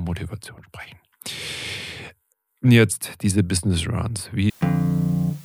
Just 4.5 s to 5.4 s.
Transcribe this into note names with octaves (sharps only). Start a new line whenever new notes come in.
F2 D3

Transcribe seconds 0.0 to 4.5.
Motivation sprechen. Jetzt diese Business Runs, wie